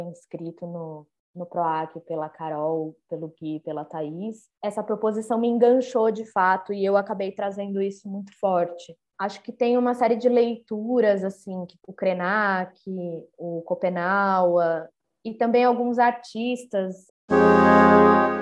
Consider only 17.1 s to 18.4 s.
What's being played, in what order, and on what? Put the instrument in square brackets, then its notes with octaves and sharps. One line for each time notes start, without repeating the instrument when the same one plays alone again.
[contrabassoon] F2 [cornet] G#3 [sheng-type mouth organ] D#4 G4 C#5 [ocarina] G#4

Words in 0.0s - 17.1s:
inscrito no, no PROAC pela Carol, pelo Gui, pela Thaís. Essa proposição me enganchou de fato e eu acabei trazendo isso muito forte. Acho que tem uma série de leituras, assim, que o Krenak, o Copenaua, e também alguns artistas,